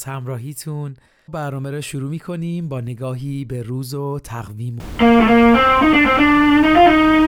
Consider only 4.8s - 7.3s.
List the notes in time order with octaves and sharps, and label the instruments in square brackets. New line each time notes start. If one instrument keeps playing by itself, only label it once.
[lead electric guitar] A#3
A3
A#3
C4
D#4
D4
C4
D4
D#4
F4
D#4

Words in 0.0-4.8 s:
همراهیتون. برنامه را شروع می کنیم با نگاهی به روز و تقویم